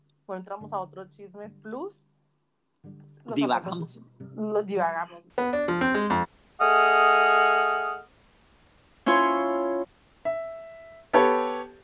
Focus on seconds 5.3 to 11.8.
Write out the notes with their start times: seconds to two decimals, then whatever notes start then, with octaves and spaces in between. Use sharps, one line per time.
5.38 B3
5.53 D4
5.68 F3
5.81 C4
5.94 G#3
6.10 F2
6.60 A3 G#4 D#5 F#5 D#6 F6
9.06 C#4 E4 F4 C#5 C6
10.25 E5
11.13 B3 G4 A4 B4 C#5